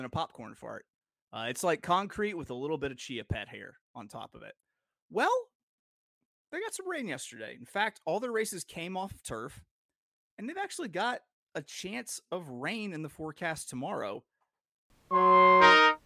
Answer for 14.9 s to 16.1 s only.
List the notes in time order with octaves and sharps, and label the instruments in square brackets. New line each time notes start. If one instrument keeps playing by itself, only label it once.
[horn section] F#3 C6
[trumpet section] D#4 A#4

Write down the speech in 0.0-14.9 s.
a popcorn fart. Uh, it's like concrete with a little bit of chia pet hair on top of it. Well, they got some rain yesterday. In fact, all their races came off of turf, and they've actually got a chance of rain in the forecast tomorrow.